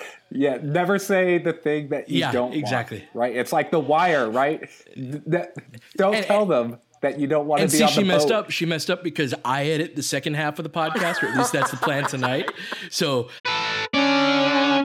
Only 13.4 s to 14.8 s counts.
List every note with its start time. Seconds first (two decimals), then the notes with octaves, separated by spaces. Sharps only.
13.46 A4 B4
13.94 D3 C#4 D5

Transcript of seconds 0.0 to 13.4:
Yeah, never say the thing that you yeah, don't exactly. Want, right? It's like the wire, right? Don't and, tell them that you don't want to be see, on the she boat. messed up. She messed up because I edit the second half of the podcast, or at least that's the plan tonight. So